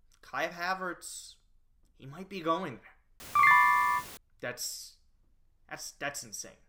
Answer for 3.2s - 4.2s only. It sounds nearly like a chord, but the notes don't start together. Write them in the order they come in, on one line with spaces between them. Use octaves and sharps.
D6 C#6 C7 A6 B5